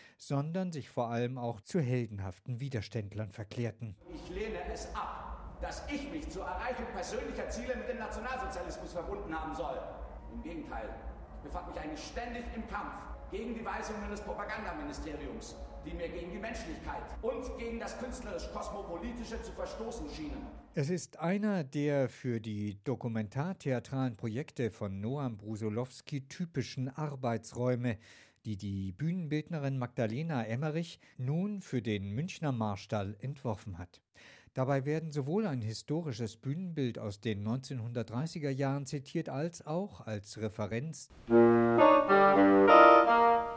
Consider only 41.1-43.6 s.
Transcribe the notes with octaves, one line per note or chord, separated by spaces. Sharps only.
A#2
D4 D#4 C#5
D3 G3
G2
E4 F4 A4 A#4 D5 D#5
A#3